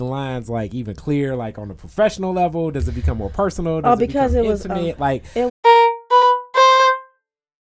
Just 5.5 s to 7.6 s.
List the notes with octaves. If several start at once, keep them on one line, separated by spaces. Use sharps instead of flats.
A#4
B4
C5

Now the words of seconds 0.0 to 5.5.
lines like even clear? Like on a professional level, does it become more personal? Does Oh, because become it was, uh, like It